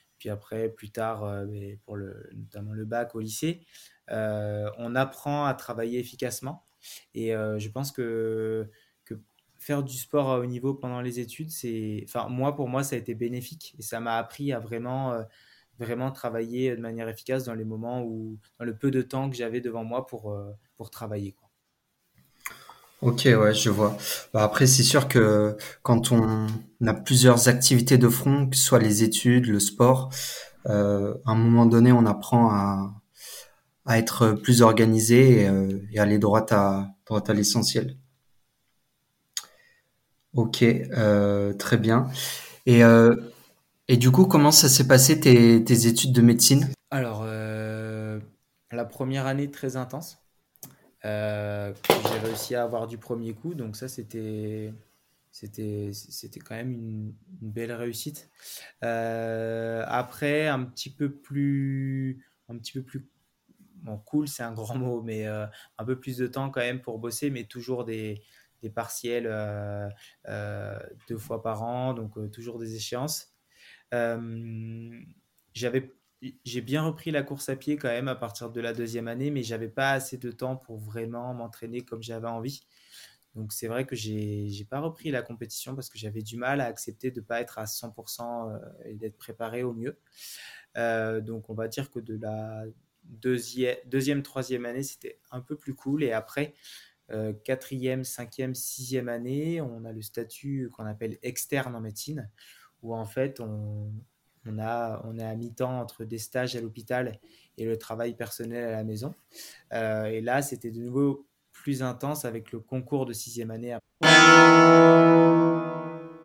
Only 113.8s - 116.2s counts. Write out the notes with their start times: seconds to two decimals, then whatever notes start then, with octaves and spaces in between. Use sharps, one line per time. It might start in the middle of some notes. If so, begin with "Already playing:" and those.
114.03 D#3 E3 B3 E4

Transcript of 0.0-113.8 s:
puis après, plus tard, pour le, notamment le bac au lycée, on apprend à travailler efficacement. Et je pense que, faire du sport à haut niveau pendant les études, c'est, enfin, moi, pour moi, ça a été bénéfique et ça m'a appris à vraiment, vraiment travailler de manière efficace dans les moments où, dans le peu de temps que j'avais devant moi pour, pour travailler. Ok, ouais, je vois. Bah, après, c'est sûr que quand on a plusieurs activités de front, que ce soit les études, le sport, euh, à un moment donné, on apprend à, à être plus organisé et, euh, et aller droit à, droit à l'essentiel. Ok, euh, très bien. Et, euh, et du coup, comment ça s'est passé tes, tes études de médecine? Alors, euh, la première année très intense, euh, que j'ai réussi à avoir du premier coup, donc ça, c'était, c'était, c'était quand même une, belle réussite. Euh, après, un petit peu plus, un petit peu plus bon, cool, c'est un grand mot, mais euh, un peu plus de temps quand même pour bosser, mais toujours des, des partiels euh, euh, deux fois par an, donc euh, toujours des échéances. Euh, j'avais, j'ai bien repris la course à pied quand même à partir de la deuxième année, mais j'avais pas assez de temps pour vraiment m'entraîner comme j'avais envie. Donc c'est vrai que j'ai j'ai pas repris la compétition parce que j'avais du mal à accepter de pas être à 100% euh, et d'être préparé au mieux. Euh, donc on va dire que de la deuxième, deuxième troisième année, c'était un peu plus cool. Et après, euh, quatrième, cinquième, sixième année, on a le statut qu'on appelle externe en médecine, où en fait on, on a, est à mi-temps entre des stages à l'hôpital et le travail personnel à la maison. Euh, et là, c'était de nouveau plus intense avec le concours de sixième année à